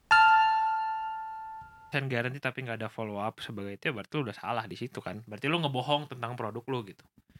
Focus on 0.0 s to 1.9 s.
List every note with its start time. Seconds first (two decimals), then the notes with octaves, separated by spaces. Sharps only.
0.11 A5 F6